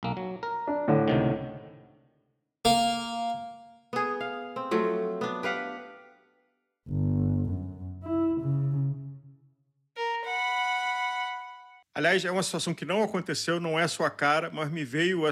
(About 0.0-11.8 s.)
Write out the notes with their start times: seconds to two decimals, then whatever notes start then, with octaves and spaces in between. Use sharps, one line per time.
0.03 B1 A#3
0.17 F#3
0.43 A#4
0.67 D4
0.88 A2 D3
1.08 C#2 C3 D#3
2.65 A#3
3.93 B3 G#4
4.20 F5
4.56 C4
4.71 F3 F#3 A3
5.21 B3 D4
5.43 G4 B4 F5 F#5
6.89 G1
7.50 F#2
8.03 E4
8.42 C#3
9.97 A#4
10.25 F#5 B5